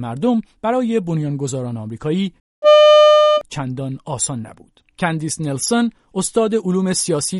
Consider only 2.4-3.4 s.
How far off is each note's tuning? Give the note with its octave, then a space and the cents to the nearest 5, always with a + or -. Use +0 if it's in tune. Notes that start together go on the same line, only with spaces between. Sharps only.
D5 +45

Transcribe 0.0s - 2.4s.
مردم برای بنیانگذاران آمریکایی